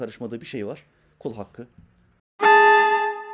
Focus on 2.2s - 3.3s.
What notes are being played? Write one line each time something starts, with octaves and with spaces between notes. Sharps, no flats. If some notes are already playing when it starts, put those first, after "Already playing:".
G#4 A5